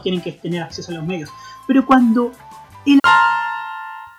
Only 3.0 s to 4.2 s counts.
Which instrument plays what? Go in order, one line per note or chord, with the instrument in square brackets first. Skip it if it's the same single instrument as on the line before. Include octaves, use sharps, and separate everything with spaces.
[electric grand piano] A5 A#5 C6 F6